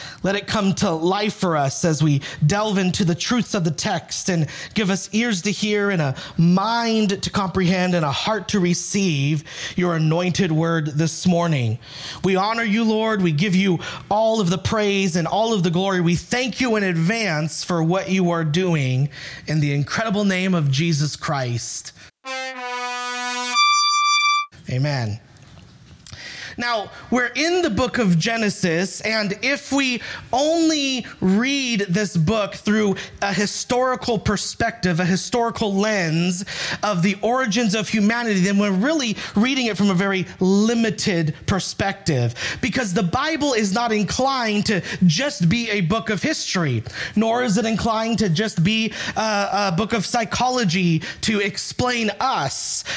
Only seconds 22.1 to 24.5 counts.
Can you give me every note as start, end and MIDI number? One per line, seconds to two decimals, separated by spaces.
22.25 22.49 60
22.55 23.51 59
23.53 24.39 86